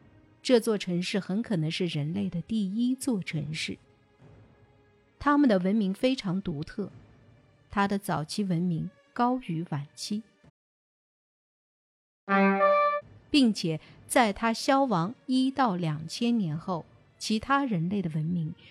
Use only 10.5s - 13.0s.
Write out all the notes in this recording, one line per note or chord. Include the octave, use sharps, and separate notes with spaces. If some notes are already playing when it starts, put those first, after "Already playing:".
G3
D5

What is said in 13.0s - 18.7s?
并且在它消亡一到两千年后，其他人类的文明